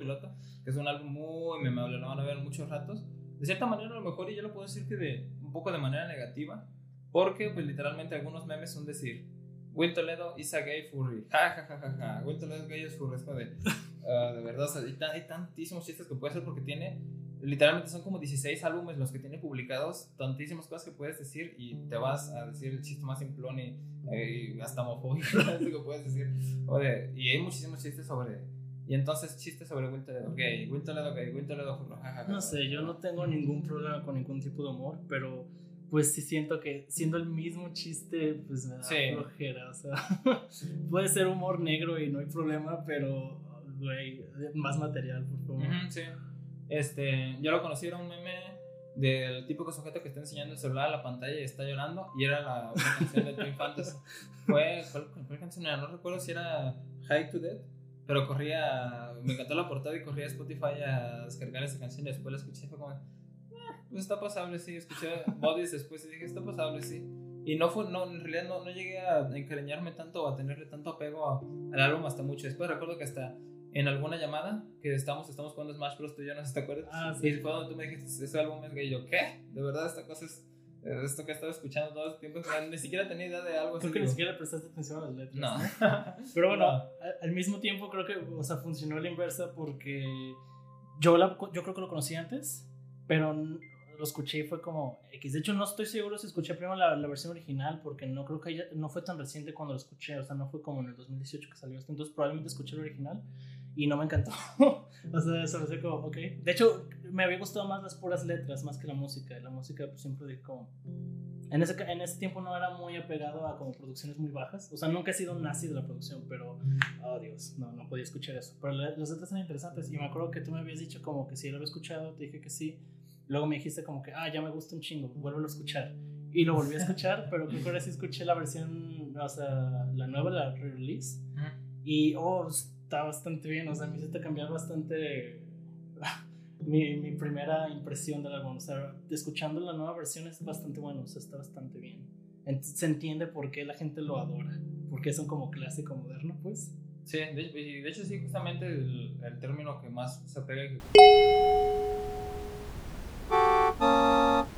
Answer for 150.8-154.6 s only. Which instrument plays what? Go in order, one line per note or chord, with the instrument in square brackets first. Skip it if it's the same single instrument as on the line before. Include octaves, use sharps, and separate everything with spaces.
[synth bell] G#4 F#5
[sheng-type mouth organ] F#4 G4 A4 D6
A#3 C#4 A5 D#6